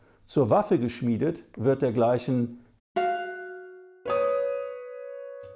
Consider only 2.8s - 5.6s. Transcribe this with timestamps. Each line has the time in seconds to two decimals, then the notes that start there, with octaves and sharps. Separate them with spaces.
2.96 F#4 F5
4.05 B4 C#5 D#6